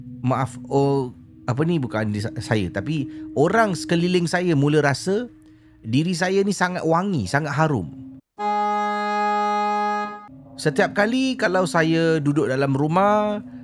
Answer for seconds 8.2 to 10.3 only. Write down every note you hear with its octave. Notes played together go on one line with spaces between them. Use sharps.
G#3 G#4 G#5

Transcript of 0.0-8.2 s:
maaf oh apa ni bukan saya tapi orang sekeliling saya mula rasa diri saya ni sangat wangi, sangat harum.